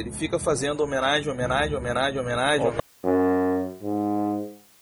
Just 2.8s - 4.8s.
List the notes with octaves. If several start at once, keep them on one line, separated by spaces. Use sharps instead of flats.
F#2
G#2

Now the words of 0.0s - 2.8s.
Ele fica fazendo homenagem, homenagem, homenagem, homenagem, Opa.